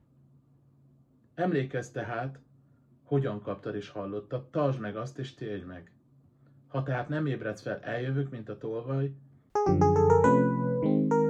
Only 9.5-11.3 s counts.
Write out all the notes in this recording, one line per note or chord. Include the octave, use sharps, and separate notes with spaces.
G#4
F#2 D3 F3 G4
G#4
A4
A#4
C3 F3 A3 C#4 B4
D#3 G#3 C4
A#4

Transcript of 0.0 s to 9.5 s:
Emlékezz tehát, hogyan kaptad és hallottad, tartsd meg azt és térj meg. Ha tehát nem ébredsz fel, eljövök, mint a tolvaj,